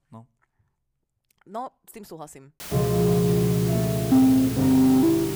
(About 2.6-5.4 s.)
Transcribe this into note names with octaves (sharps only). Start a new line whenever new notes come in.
C#2 B2 F3
A3 A#3 E5
A2 C4
G1 C4 A#5
E4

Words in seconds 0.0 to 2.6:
No. No, s tým súhlasím.